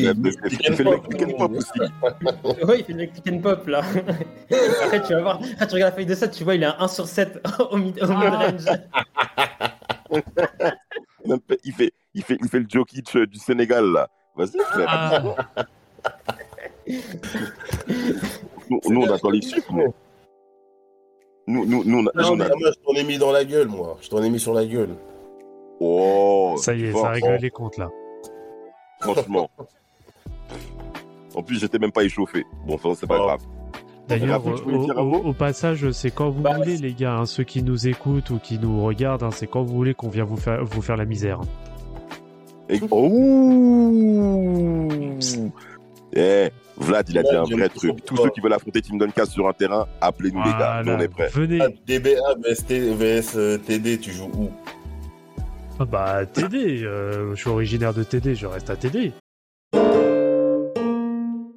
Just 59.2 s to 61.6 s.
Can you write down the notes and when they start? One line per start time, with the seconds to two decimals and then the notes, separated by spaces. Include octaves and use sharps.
59.73 G#3 A#3 D4 E4 F4 A#4
59.94 D3 C5
60.76 A#3